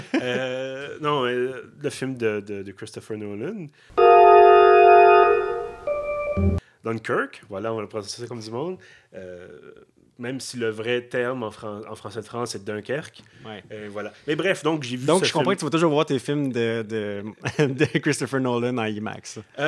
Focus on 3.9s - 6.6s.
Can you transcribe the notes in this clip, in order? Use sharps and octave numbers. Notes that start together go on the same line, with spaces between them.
F#4 G#4 A#4 F5 A5 D#6
D5
F2 G3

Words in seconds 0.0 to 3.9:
Euh, non, euh, le film de, de, Christopher Nolan,